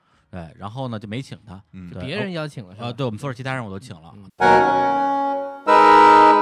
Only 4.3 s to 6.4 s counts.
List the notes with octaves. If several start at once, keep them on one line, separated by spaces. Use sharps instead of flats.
D#2 B2 F#3 A#4 F#5 G#5
C#4
G#3 D#4 A#4 B4 E6